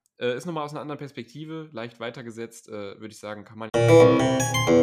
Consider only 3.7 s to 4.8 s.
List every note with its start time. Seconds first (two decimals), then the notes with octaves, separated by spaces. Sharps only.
3.74 A#2
3.89 E3
4.00 C2
4.20 C3
4.40 G#5
4.54 C6
4.67 E2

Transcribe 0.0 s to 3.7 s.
äh, ist nochmal aus einer anderen Perspektive, leicht weitergesetzt, äh, würde ich sagen, kann man